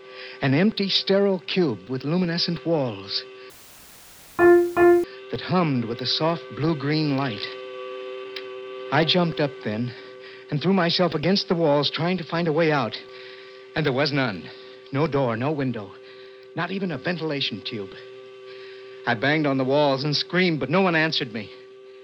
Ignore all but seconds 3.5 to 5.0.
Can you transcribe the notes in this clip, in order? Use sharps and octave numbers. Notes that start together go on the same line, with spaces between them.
F4
F4